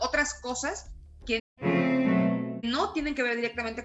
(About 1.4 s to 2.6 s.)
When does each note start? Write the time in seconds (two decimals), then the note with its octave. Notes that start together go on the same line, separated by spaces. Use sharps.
1.62 C#3 F3 A3 C4
2.04 B2 F#3 A3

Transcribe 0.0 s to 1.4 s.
otras cosas que